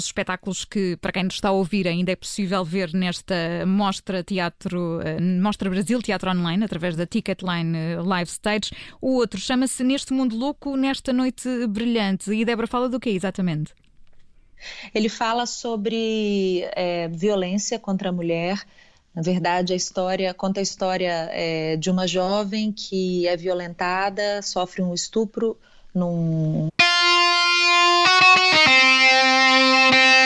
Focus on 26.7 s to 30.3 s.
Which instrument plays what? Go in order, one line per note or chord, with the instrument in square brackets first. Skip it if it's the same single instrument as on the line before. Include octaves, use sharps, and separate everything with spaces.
[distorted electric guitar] F4
F#4
F#4
F#4
D#4
C4
C4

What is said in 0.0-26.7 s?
espetáculos que, para quem nos está a ouvir, ainda é possível ver nesta Mostra Teatro, eh, Mostra Brasil Teatro Online, através da Ticketline eh, Live Stage. O outro chama-se Neste Mundo Louco, Nesta Noite Brilhante. E Débora fala do que exatamente? Ele fala sobre é, violência contra a mulher. Na verdade, a história conta a história é, de uma jovem que é violentada, sofre um estupro num,